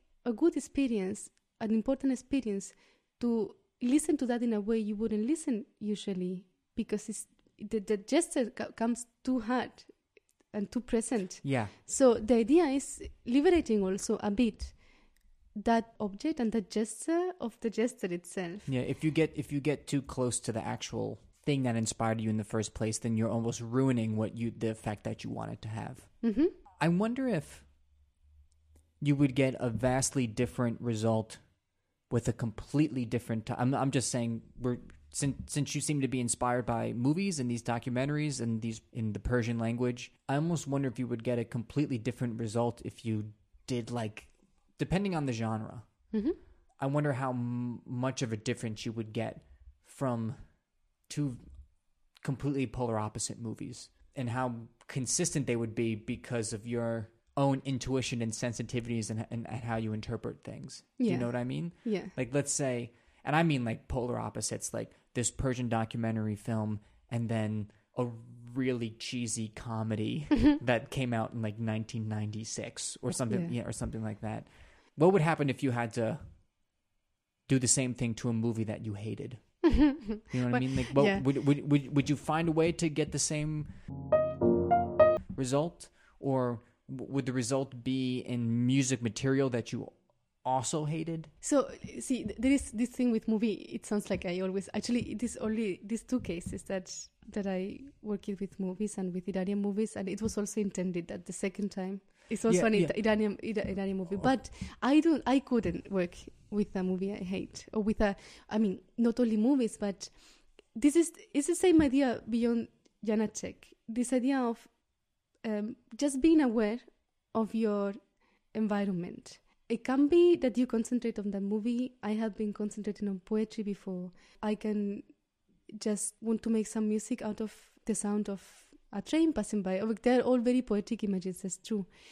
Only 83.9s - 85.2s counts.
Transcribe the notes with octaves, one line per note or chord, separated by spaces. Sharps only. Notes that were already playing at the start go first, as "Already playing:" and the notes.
Already playing: F1 C#3
D#5
F#1 F2 F3 A#3
F5
D#5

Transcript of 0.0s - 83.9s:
a good experience, an important experience to listen to that in a way you wouldn't listen usually because it's the, gesture comes too hard and too present. yeah So the idea is liberating also a bit that object and the gesture of the gesture itself. yeah if you get if you get too close to the actual thing that inspired you in the first place then you're almost ruining what you the effect that you wanted to have hmm i wonder if you would get a vastly different result with a completely different. i I'm I'm just saying we're since since you seem to be inspired by movies and these documentaries and these in the Persian language. I almost wonder if you would get a completely different result if you did like depending on the genre. hmm I wonder how m- much of a difference you would get from two completely polar opposite movies and how consistent they would be because of your own intuition and sensitivities and, and, and how you interpret things. Do you know what I mean? Yeah. Like, let's say, and I mean like polar opposites, like this Persian documentary film and then a really cheesy comedy that came out in like 1996 or something, Yeah. yeah, or something like that. What would happen if you had to do the same thing to a movie that you hated? you know what I mean? Like, well, yeah. would, would would would you find a way to get the same